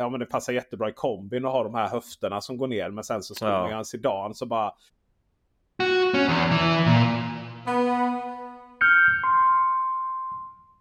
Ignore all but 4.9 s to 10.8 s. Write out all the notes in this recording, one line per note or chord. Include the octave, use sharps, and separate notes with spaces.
F#4
C#4
E2
E3
A#2
B3
F6 G6 C#7
C6